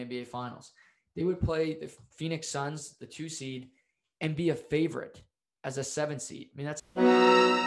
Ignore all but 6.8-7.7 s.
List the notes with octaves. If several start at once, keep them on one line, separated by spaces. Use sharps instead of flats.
F3 F#3 B3 D#4 B4 A#5 E6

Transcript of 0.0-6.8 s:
NBA Finals. they would play the Phoenix Suns, the two seed, and be a favorite as a seven seed. I mean, that's